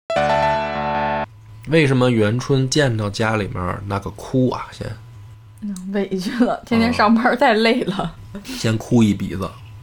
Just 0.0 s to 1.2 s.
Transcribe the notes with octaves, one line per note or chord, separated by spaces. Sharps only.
E5
D2 D5 F#5
E5 A5
D2
E5 A5
D2
D2
D2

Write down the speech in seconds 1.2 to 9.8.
为什么元春见到家里面那个哭啊，先委屈了，天哦天上班太累了，先哭一鼻子，